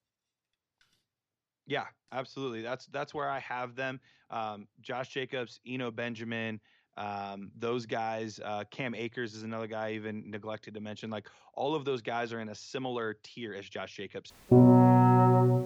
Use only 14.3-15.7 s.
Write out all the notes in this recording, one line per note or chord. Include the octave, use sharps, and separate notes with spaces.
B2 F#3